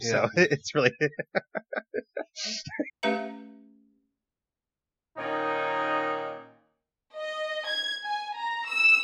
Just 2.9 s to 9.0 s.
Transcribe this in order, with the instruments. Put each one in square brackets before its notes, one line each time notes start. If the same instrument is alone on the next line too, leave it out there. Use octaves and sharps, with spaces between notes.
[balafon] A3 C#4 G4 B4 E5 A#5
[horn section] A#2 D#3 C#4 D#4
[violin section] D#5
G#6
G#5
A#5
E6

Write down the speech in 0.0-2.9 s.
Yeah. So it's really,